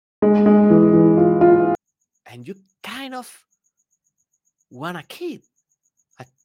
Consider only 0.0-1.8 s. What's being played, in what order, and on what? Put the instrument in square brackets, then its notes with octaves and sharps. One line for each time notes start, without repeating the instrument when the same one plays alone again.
[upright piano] G#3
G#3
E3
E3
F4
F4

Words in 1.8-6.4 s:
and you kind of want a kid a,